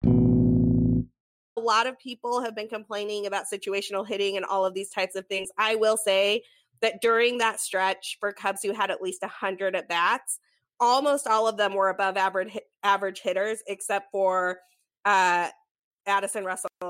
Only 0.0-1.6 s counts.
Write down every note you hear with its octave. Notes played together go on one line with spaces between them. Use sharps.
A1 B2